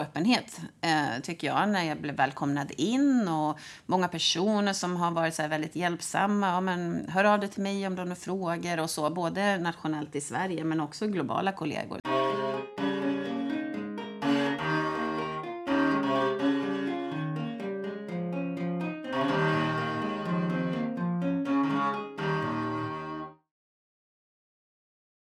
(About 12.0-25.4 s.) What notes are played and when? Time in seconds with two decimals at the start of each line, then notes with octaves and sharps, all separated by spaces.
12.05 C3 D#4
12.30 G#3
12.54 G#4
12.78 C#3 G3
13.02 C#4
13.25 A#3
13.50 D#4
13.74 G#3
13.98 A#4
14.22 C#3 A#3
14.46 A#4
14.58 D#2 D#3
14.71 D#4
14.95 A#3
15.18 A#4
15.43 F4
15.67 D#2 D#3 C#4
15.91 G#3
16.03 C3
16.16 G4
16.39 C#3 C#4
16.63 G3
16.87 F4
17.11 D#3
17.36 A#3
17.60 G3
17.84 G#3
18.08 F3
18.33 C#4
18.57 F3
18.81 D#4
19.04 C4
19.13 C3
19.21 C#3
19.28 D#2 D#3 G3
19.53 A#2
19.77 A#3
20.02 G#3
20.25 F3
20.50 C4
20.73 A#3
20.97 F3
21.22 C#4
21.45 C#3 C#4
21.63 D#3
21.69 C#3 G#3
21.94 G#4
22.18 D#2 D#3 G3
22.42 A#2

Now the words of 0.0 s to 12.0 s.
öppenhet, eh, tycker jag, när jag blev välkomnad in. Och många personer som har varit så väldigt hjälpsamma. Ja, men, hör av dig till mig om du har några frågor och så. Både nationellt i Sverige men också globala kollegor